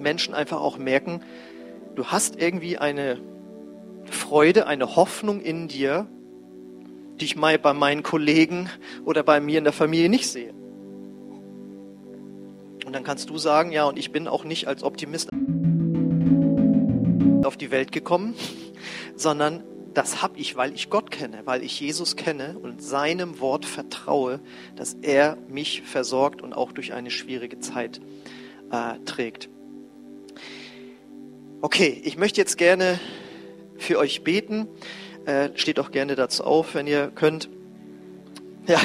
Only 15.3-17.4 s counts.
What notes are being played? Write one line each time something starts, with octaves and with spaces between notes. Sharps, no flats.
C4 C#4
E3
E3
A3
C4 D4
E3
C4
E3 C#4
A3
G#3 C4
B3
A#2
F3
G#3 C#4